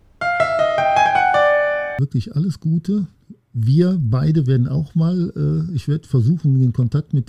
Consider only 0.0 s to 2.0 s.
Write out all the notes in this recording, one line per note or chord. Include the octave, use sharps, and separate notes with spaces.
F5
E5
D#5
G5
G#5
G5
F#5
D5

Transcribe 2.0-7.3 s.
wirklich alles Gute. Wir beide werden auch mal, äh, ich werde versuchen, den Kontakt mit